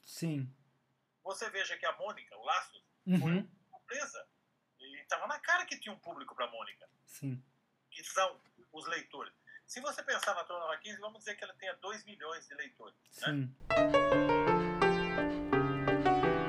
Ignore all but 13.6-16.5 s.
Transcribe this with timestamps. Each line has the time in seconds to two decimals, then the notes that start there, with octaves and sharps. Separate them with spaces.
13.70 E5
13.76 D3 D#5
13.94 C#5
14.12 D3 C5
14.29 A#4
14.47 F3 A4
14.82 F3 G4
15.18 D4
15.53 C#3 G4
15.87 D4 G4
16.06 F#4
16.23 E3 G4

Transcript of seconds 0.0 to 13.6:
Sim. Você veja que a Mônica, o Laços, Uhum. surpresa. E estava na cara que tinha um público para Mônica, Sim. que são os leitores. Se você pensar na Turma 15, vamos dizer que ela tenha 2 milhões de leitores. Né? Sim.